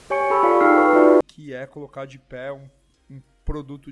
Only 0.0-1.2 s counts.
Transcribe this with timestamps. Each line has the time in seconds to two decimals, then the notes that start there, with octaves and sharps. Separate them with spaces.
0.10 G4 C#5 G#5 C#6 C#7
0.30 G4 A4 A5 B5 C#6 E6
0.43 F4 D5 F5
0.61 D#4 G#4 G5 E6 F6 C7
0.77 B4 C#6
0.93 D#4 F4 F#4 G#4 D5 E5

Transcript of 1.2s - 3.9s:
que é colocar de pé um, um produto